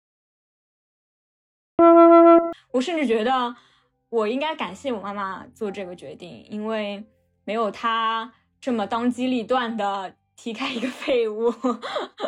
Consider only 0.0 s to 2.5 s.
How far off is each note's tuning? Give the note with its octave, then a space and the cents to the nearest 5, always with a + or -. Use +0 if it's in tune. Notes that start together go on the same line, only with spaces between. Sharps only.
E4 +35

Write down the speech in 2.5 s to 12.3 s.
我甚至觉得我应该感谢我妈妈做这个决定，因为没有她这么当机立断的踢开一个废物，